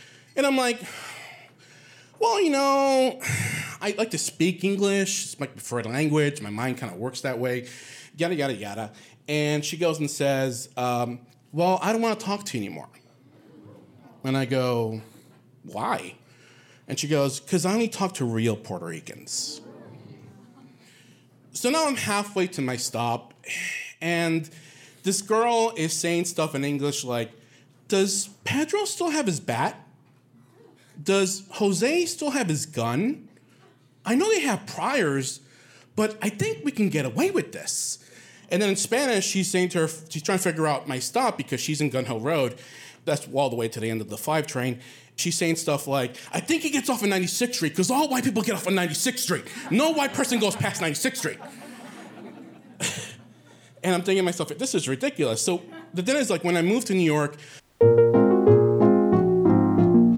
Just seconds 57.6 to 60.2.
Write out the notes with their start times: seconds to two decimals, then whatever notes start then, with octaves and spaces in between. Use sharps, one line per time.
57.81 A#2 A#4
57.98 A#4
58.14 G#3 C4 F4 A#4
58.31 F#4
58.47 A#2 G#4
58.80 G#3 C4 F4
59.12 A#1 F#4
59.45 G#2 F3 C4
59.78 A#1 F4
59.94 A#3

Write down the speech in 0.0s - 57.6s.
And I'm like, well, you know, I like to speak English. It's my preferred language. My mind kind of works that way. Yada, yada, yada. And she goes and says, um, well, I don't want to talk to you anymore. And I go, why? And she goes, because I only talk to real Puerto Ricans. So now I'm halfway to my stop, and this girl is saying stuff in English like, Does Pedro still have his bat? Does Jose still have his gun? I know they have priors, but I think we can get away with this. And then in Spanish, she's saying to her, she's trying to figure out my stop because she's in Gun Hill Road. That's all the way to the end of the five train. She's saying stuff like, I think he gets off on 96th Street because all white people get off on 96th Street. No white person goes past 96th Street. and I'm thinking to myself, this is ridiculous. So the thing is, like, when I moved to New York,